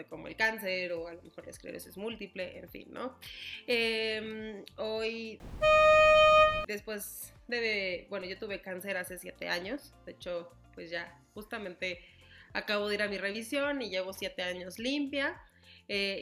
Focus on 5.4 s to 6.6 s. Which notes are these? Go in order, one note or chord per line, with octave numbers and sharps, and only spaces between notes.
D#5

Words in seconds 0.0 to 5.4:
como el cáncer o a lo mejor la esclerosis múltiple, en fin, ¿no? Eh, hoy,